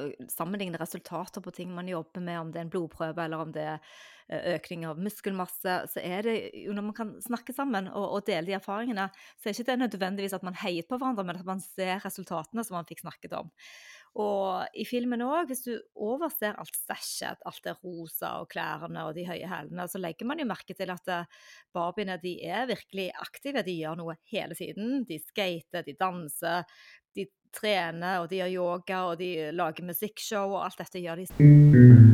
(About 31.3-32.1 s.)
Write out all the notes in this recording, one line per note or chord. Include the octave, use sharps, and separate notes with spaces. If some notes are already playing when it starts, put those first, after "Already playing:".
D3
B2
A2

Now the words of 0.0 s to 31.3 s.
sammenligne resultater på ting man jobber med, om det er en blodprøve eller om det er økning av muskelmasse, så er det jo når man kan snakke sammen og, og dele de erfaringene, så er det ikke nødvendigvis at man heier på hverandre, men at man ser resultatene som man fikk snakket om. Og i filmen òg, hvis du overser alt stæsjet, alt det rosa og klærne og de høye hælene, så legger man jo merke til at barbiene de er virkelig aktive, de gjør noe hele tiden. De skater, de danser, de trener, og de gjør yoga, og de lager musikkshow, og alt dette gjør de